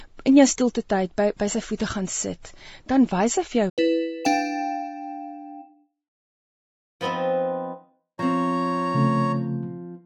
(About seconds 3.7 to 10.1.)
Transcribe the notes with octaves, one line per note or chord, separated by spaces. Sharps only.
E4 B4
D4 F5 G5 E7
F3 B3 C4 D#4 B4
F3 C4 C#5 A#5
C#3 A3